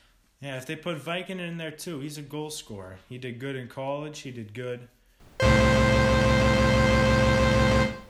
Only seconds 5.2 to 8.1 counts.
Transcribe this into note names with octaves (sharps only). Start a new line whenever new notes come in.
C2 A2 C5